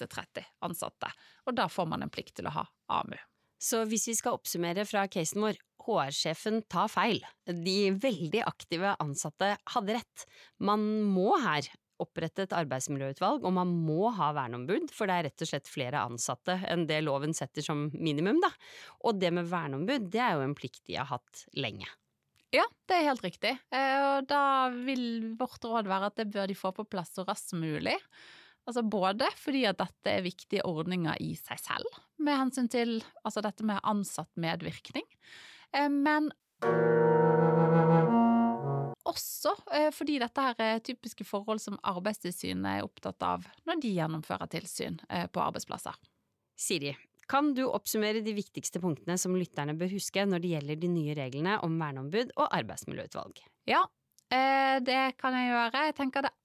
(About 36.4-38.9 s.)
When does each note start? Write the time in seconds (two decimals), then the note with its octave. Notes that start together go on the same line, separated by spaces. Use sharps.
36.62 A#2 E3 F#3
38.07 A#3
38.58 C#3